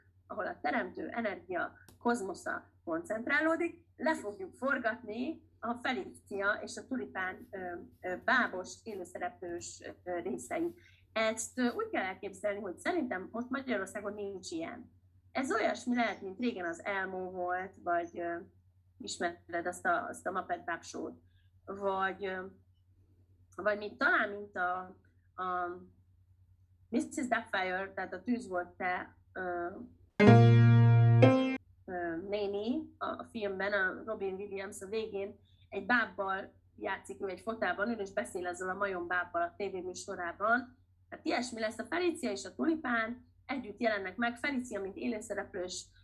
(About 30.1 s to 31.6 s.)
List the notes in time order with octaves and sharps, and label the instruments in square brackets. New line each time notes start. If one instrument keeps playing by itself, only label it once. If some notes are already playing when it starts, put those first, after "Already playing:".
[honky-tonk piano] G#3
[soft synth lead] A#2 [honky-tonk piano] A#3
[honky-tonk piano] C4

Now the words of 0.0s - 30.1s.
ahol a teremtő energia kozmosza koncentrálódik, le fogjuk forgatni a Felícia és a Tulipán bábos, élőszereplős részei. Ezt úgy kell elképzelni, hogy szerintem most Magyarországon nincs ilyen. Ez olyasmi lehet, mint régen az Elmó volt, vagy ismered azt a, azt a Muppet Back show vagy, vagy mint, talán mint a, a Mrs. Duckfire, tehát a tűz volt te uh,